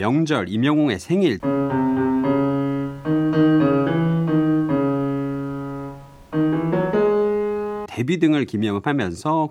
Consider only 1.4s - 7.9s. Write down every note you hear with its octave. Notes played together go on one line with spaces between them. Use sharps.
C#3
C3
C3
C#3
D#3
D#3
C#3
E3
D#3
C#3
D#3
E3
F#3
G#3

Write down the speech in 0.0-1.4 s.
명절, 임영웅의 생일,